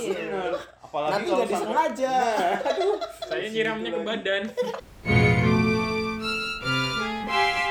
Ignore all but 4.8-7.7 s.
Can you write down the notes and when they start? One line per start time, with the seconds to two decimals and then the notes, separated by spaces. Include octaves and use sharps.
5.05 A1 F2 B2 G#3 F4 C#7
5.43 A3 D6
6.22 E6 F6
6.62 C3 B4 D6 F6
6.98 A3 G#4
7.29 G4 F5 G#5 C6 E6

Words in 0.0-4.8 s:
Bener. apalagi Nanti nggak sampai- disengaja. Aduh. saya nyiramnya ke badan